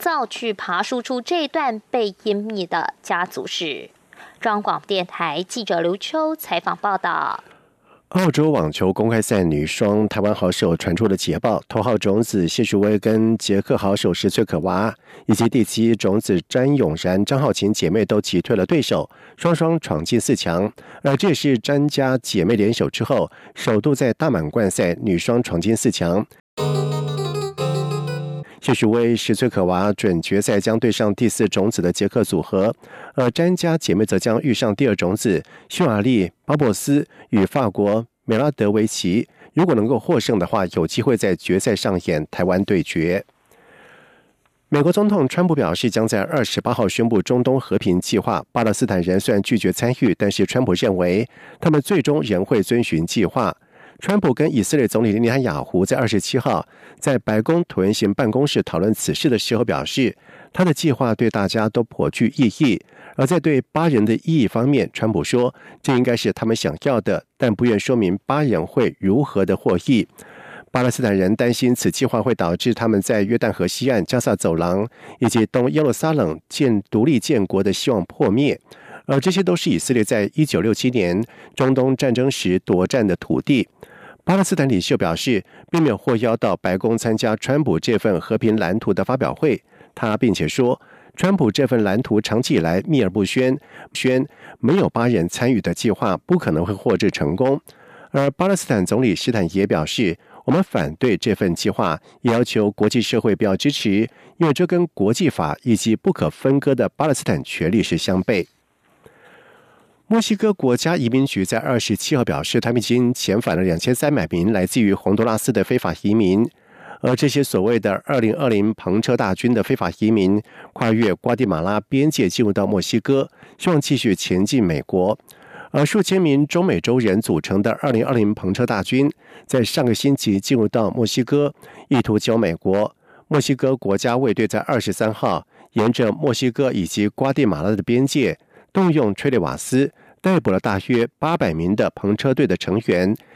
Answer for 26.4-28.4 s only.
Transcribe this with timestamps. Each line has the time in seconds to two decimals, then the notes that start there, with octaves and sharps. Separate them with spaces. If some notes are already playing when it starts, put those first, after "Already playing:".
26.58 D3 G#3 B3 D#4
26.75 G4
26.92 D#4
27.08 D4
27.18 G4
27.25 F4
27.35 G#4
27.41 G4
27.58 D3 F3 C4 G#4
27.75 G4
27.91 G#4
28.08 B4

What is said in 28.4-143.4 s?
谢淑薇、石崔可娃准决赛将对上第四种子的捷克组合，而詹家姐妹则将遇上第二种子匈牙利巴博斯与法国美拉德维奇。如果能够获胜的话，有机会在决赛上演台湾对决。美国总统川普表示，将在二十八号宣布中东和平计划。巴勒斯坦人虽然拒绝参与，但是川普认为他们最终仍会遵循计划。川普跟以色列总理内塔尼亚胡在二十七号在白宫椭圆形办公室讨论此事的时候表示，他的计划对大家都颇具意义。而在对巴人的意义方面，川普说，这应该是他们想要的，但不愿说明巴人会如何的获益。巴勒斯坦人担心此计划会导致他们在约旦河西岸加萨走廊以及东耶路撒冷建独立建国的希望破灭，而这些都是以色列在一九六七年中东战争时夺占的土地。巴勒斯坦领袖表示，并没有获邀到白宫参加川普这份和平蓝图的发表会。他并且说。川普这份蓝图长期以来秘而不宣，宣没有巴人参与的计划不可能会获致成功。而巴勒斯坦总理施坦也表示，我们反对这份计划，也要求国际社会不要支持，因为这跟国际法以及不可分割的巴勒斯坦权利是相悖。墨西哥国家移民局在二十七号表示，他们已经遣返了两千三百名来自于洪都拉斯的非法移民。而这些所谓的“二零二零篷车大军”的非法移民，跨越瓜地马拉边界进入到墨西哥，希望继续前进美国。而数千名中美洲人组成的“二零二零篷车大军”在上个星期进入到墨西哥，意图救美国。墨西哥国家卫队在二十三号沿着墨西哥以及瓜地马拉的边界，动用催泪瓦斯逮捕了大约八百名的篷车队的成员，